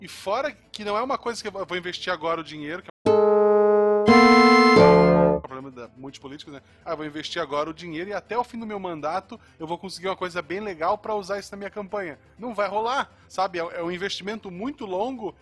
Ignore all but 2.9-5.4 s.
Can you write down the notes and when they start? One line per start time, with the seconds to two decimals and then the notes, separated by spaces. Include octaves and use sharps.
3.06 G#3 A4
4.08 A#3 B3 A4 C6
4.76 D2 F3 A4 D5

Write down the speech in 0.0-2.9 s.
E fora que não é uma coisa que eu vou investir agora o dinheiro, que